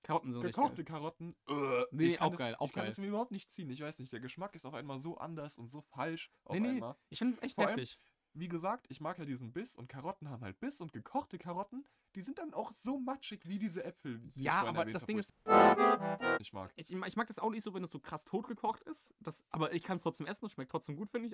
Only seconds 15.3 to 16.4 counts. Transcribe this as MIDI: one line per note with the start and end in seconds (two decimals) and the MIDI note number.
15.48 15.72 45
15.48 15.72 53
15.48 15.72 55
15.48 15.72 56
15.48 15.72 59
15.48 15.72 69
15.77 15.94 57
15.77 15.94 59
15.77 15.94 60
15.77 15.94 67
15.77 15.94 68
15.97 16.14 52
15.97 16.14 55
16.21 16.37 47
16.21 16.37 52
16.21 16.37 59
16.21 16.37 60
16.21 16.37 70
16.21 16.37 82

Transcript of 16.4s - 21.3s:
ich mag. Ich, ich mag das auch nicht so, wenn es so krass totgekocht ist. Das, aber ich kann es trotzdem essen, es schmeckt trotzdem gut, finde ich.